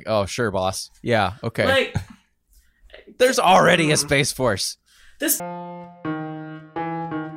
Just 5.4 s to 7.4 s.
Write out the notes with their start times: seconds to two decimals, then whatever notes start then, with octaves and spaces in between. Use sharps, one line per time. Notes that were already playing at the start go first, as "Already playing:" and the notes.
Already playing: F3
6.05 D#3
6.76 E3
7.11 D#3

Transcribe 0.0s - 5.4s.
"Oh, sure, boss. Yeah, okay." Like There's already a Mm. Space Force. This